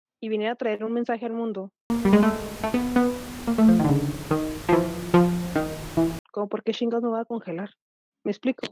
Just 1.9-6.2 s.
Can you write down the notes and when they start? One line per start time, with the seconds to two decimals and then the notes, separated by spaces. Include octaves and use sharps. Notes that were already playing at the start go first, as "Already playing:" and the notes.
Already playing: A#3
2.05 G3
2.13 G#3
2.23 A3
2.63 A3
2.74 B3
2.96 B3
3.47 A#3
3.58 A3
3.69 F3
3.79 D#3
3.84 D3
3.89 C#3
4.31 D#3
4.69 F3
4.73 E3
5.14 F3
5.56 D#3
5.97 E3